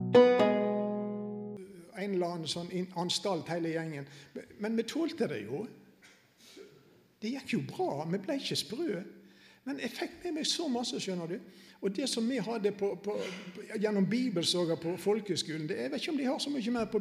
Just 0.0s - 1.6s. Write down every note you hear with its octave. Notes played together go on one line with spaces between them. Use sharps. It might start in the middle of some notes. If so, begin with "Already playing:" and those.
Already playing: B2 F#3
B3 B4
G#3 G#4